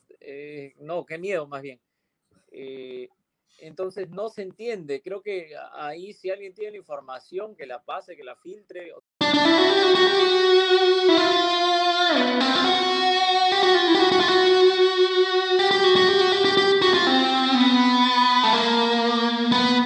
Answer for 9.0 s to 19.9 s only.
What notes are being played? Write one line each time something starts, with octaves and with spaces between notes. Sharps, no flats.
D4
D4
E4
F#4
G4
F#4
F#4
G4
F#4
E4
F4
B3
C4
F4
F#4
G4
F#4
F4
E4
G4
F#4
F#4
F4
F#4
G4
G4
F#4
F#4
G4
F#4
G4
G4
G4
F#4
F4
C4
B3
A3
A#3
B3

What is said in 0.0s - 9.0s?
eh, no, qué miedo más bien. Eh, entonces no se entiende. Creo que ahí si alguien tiene la información, que la pase, que la filtre, o